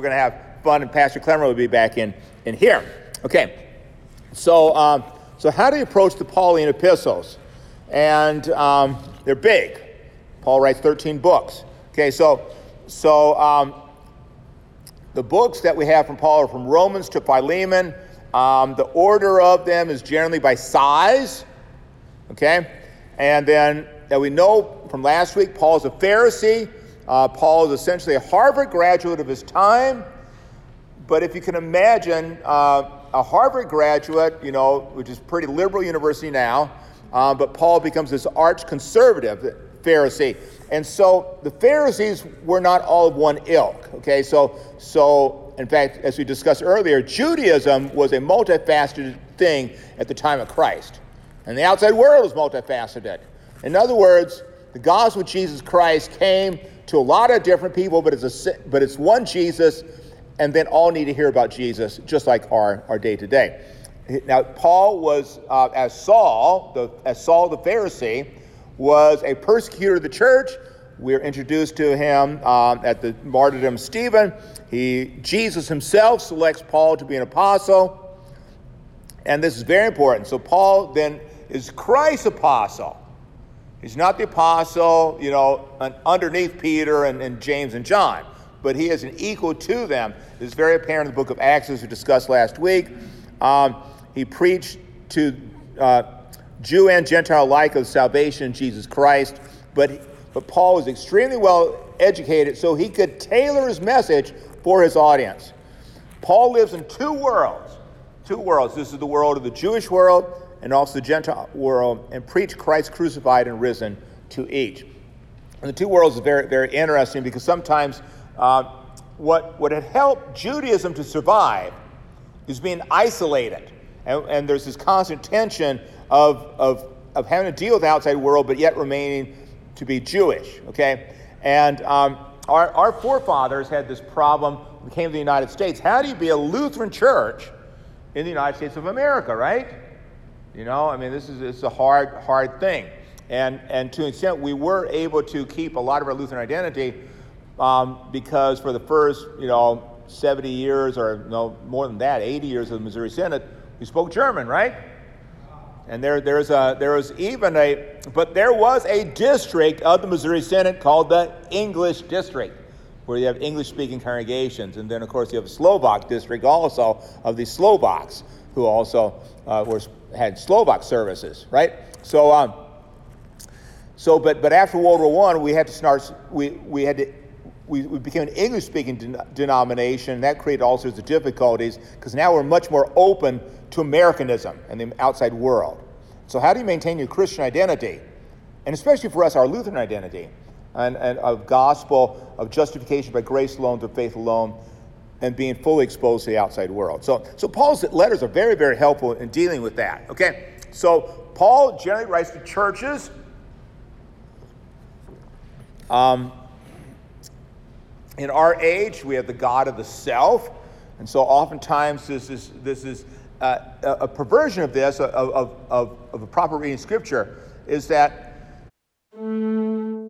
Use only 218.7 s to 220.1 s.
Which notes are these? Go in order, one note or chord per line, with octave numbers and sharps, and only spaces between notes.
A3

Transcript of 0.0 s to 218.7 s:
going to have fun. And Pastor Clemmer will be back in in here. Okay, so um, so how do you approach the Pauline epistles? And um, they're big. Paul writes 13 books. Okay, so so um, the books that we have from Paul are from Romans to Philemon. Um, the order of them is generally by size. Okay? And then that we know from last week, Paul is a Pharisee. Uh, Paul is essentially a Harvard graduate of his time. But if you can imagine uh, a Harvard graduate, you know, which is pretty liberal university now, uh, but Paul becomes this arch conservative Pharisee. And so the Pharisees were not all of one ilk. Okay, so so in fact, as we discussed earlier, Judaism was a multifaceted thing at the time of Christ. And the outside world is multifaceted. In other words, the gospel of Jesus Christ came to a lot of different people, but it's, a, but it's one Jesus, and then all need to hear about Jesus, just like our, our day to day. Now, Paul was, uh, as Saul, the, as Saul the Pharisee, was a persecutor of the church. We're introduced to him um, at the martyrdom of Stephen. He, Jesus himself selects Paul to be an apostle. And this is very important. So, Paul then is Christ's apostle. He's not the apostle, you know, underneath Peter and, and James and John, but he is an equal to them. This is very apparent in the book of Acts, as we discussed last week. Um, he preached to uh, Jew and Gentile alike of salvation in Jesus Christ, but, but Paul was extremely well educated, so he could tailor his message for his audience. Paul lives in two worlds. Two worlds. This is the world of the Jewish world and also the Gentile world and preach Christ crucified and risen to each. And the two worlds is very, very interesting because sometimes uh, what, what had helped Judaism to survive is being isolated. And, and there's this constant tension of, of, of having to deal with the outside world, but yet remaining to be Jewish, okay? And um, our, our forefathers had this problem when came to the United States. How do you be a Lutheran church in the United States of America, right? You know, I mean, this is it's a hard, hard thing. And, and to an extent, we were able to keep a lot of our Lutheran identity um, because for the first, you know, 70 years or no more than that, 80 years of the Missouri Synod, we spoke German, right? And there, there's a, there was even a, but there was a district of the Missouri Synod called the English District, where you have English speaking congregations. And then, of course, you have a Slovak district also of the Slovaks, who also uh, were had Slovak services, right? So, um, so but but after World War One, we had to start. We we had to. We, we became an English speaking de- denomination, and that created all sorts of difficulties because now we're much more open to Americanism and the outside world. So, how do you maintain your Christian identity? And especially for us, our Lutheran identity and, and of gospel, of justification by grace alone, through faith alone, and being fully exposed to the outside world. So, so Paul's letters are very, very helpful in dealing with that. Okay? So Paul generally writes to churches. Um, in our age, we have the God of the self. And so oftentimes this is, this is uh, a perversion of this, of, of, of, of a proper reading Scripture, is that